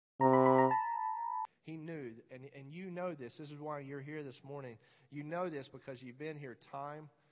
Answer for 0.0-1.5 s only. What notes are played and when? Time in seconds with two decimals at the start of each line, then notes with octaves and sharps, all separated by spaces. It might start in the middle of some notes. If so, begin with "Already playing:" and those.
0.21 C3 A#5
0.33 B5
0.46 B5
0.58 A#5
0.71 A5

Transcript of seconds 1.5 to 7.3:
he knew. And, and you know this. This is why you're here this morning. You know this because you've been here time